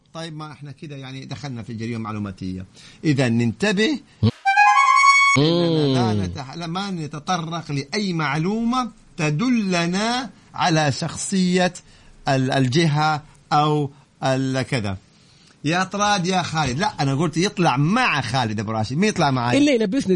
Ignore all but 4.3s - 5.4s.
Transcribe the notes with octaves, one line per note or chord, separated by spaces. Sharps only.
G5
G#5
C6
C#6
C6
C#6
C#6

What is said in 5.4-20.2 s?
إننا لا, نتح... ما نتطرق لأي معلومة تدلنا على شخصية ال- الجهة أو كذا. يا طراد يا خالد. لا أنا قلت يطلع مع خالد أبو راشد مين يطلع معي الا يلبسني